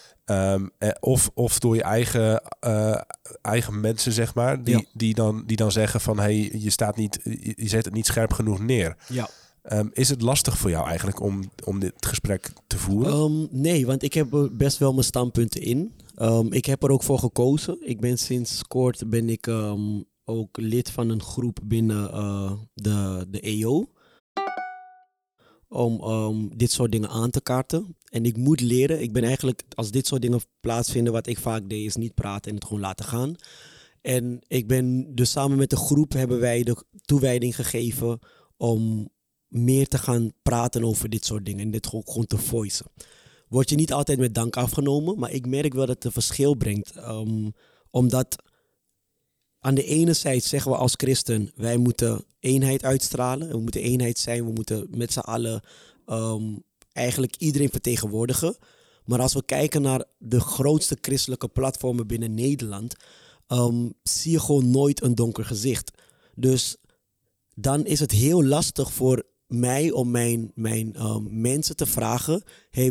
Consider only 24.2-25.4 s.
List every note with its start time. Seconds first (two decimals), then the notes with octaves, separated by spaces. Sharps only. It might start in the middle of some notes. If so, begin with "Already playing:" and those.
24.37 G4
24.47 F#5
24.57 F#5